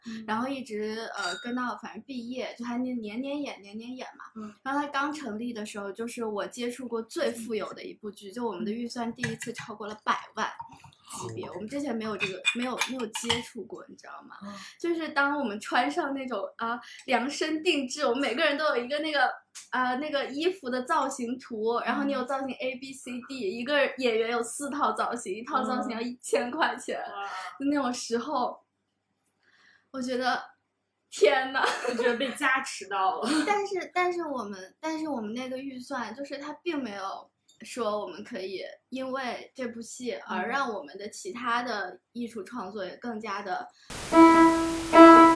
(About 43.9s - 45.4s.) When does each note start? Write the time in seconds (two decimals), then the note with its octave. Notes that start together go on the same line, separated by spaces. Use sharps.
44.13 E4
44.94 E4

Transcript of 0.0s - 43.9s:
然后一直呃跟到反正毕业，就还年年年演年年演嘛。嗯然后他刚成立的时候，就是我接触过最富有的一部剧，就我们的预算第一次超过了百万，级别，我们之前没有这个，没有没有接触过，你知道吗？嗯就是当我们穿上那种啊量身定制，我们每个人都有一个那个 啊那个衣服的造型图，然后你有造型 A B C D，一个演员有四套造型，一套造型要一千块钱，哇，就那种时候，我觉得天呐！我觉得被加持到了。但是但是我们但是我们那个预算就是它并没有说我们可以因为这部戏而嗯让我们的其他的艺术创作也更加的